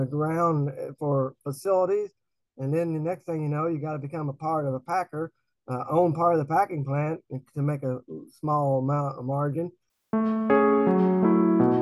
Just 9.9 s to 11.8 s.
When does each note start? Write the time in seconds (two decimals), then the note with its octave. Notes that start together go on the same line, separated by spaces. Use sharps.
10.13 A3
10.50 C#4 G#4 C#5
10.87 F#3
11.22 A3 E4
11.60 B2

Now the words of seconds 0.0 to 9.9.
the ground for facilities, and then the next thing you know, you got to become a part of a packer, uh, own part of the packing plant to make a small amount of margin.